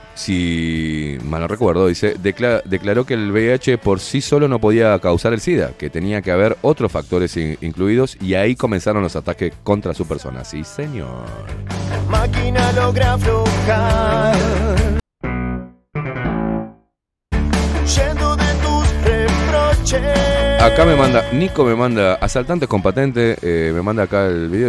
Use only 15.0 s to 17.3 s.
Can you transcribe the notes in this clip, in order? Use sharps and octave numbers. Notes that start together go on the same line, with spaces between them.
B1 B2
D3
C3
B2
A1 A2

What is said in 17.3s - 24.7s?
yendo de. Acá me manda, Nico me manda, asaltantes con patente, eh, me manda acá el video,